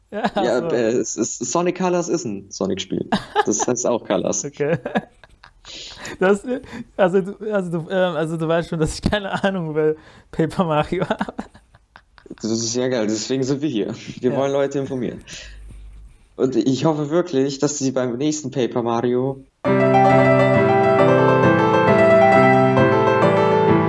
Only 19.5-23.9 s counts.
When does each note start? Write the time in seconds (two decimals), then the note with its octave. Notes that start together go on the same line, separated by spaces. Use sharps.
19.65 C3 G3 D5
19.80 E5
19.94 G5
20.05 D5
20.10 C3 G3 E5
20.18 D5
20.25 E5
20.39 D5
20.54 A2 G3 E5
20.69 G5
20.83 E5
20.98 C3 E3 G3 D5
21.08 C5
21.18 A4
21.28 C5
21.43 A2 E3 G3 C5
21.59 A4
21.73 C5
21.87 A2 G3 E5
21.98 E5
22.10 E5
22.21 G5
22.32 C3 G3 E5
22.43 G5
22.53 E5
22.77 A2 G3 C5
22.92 A4
23.07 C5
23.21 A2 E3 G3 D5
23.37 A4
23.51 A4
23.67 A2 E3 G3